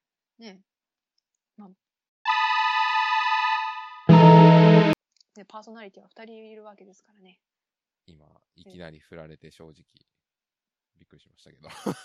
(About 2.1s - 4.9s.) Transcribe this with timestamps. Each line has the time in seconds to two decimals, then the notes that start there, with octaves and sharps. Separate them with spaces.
2.25 A5 B5 D#6
4.09 E3 G#3 D#4 A4 A#5